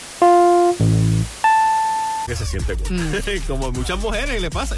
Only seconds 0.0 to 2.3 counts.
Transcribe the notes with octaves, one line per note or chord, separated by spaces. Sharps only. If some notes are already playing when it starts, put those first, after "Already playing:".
F4
A1
A5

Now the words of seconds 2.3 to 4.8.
que se siente gordo. Mm. como a muchas mujeres le pasa